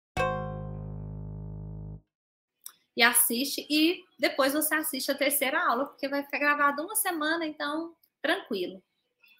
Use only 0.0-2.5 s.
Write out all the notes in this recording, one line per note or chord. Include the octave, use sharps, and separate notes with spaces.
G#1 F#4 C5